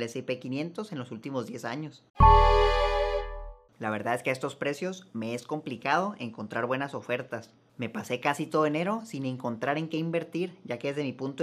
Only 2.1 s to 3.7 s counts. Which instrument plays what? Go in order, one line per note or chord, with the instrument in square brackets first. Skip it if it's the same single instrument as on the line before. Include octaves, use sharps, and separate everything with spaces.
[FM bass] D#1 [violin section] G#4 B4 D5 [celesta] A5 C#6